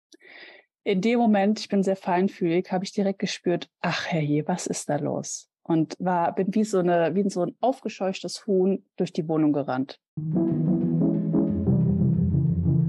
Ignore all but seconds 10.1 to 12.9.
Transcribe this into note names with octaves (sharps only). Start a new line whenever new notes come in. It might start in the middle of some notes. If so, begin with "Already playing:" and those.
D#3
F#3 B3 E4
D#3
F#3 B3 E4
E3
G#3 C#4 E4
E3
G#3 C#4 E4
F2
C3 E3 G3
F2
C3 E3 G3
F2
C#3 E3
F2
C#3 E3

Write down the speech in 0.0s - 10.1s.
in dem Moment, ich bin sehr feinfühlig, habe ich direkt gespürt, ach herrje, was ist da los? Und war, bin wie so eine, wie so ein aufgescheuchtes Huhn durch die Wohnung gerannt.